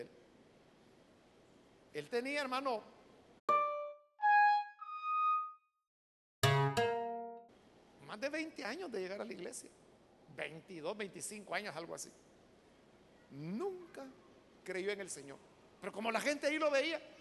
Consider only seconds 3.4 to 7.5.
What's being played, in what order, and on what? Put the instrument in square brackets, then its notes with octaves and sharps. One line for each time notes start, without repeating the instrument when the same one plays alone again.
[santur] D5
[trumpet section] G#5
D#6
[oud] C#3
A#3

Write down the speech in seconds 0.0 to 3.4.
él, él tenía, hermano,